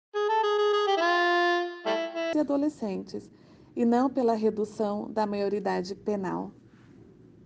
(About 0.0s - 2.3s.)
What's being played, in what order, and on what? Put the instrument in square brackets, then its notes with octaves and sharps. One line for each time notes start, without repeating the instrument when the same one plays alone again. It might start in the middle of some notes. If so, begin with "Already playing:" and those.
[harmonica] G#4
A4
G#4
G#4
G#4
G4
E4
F4
G3 A3 E4
E4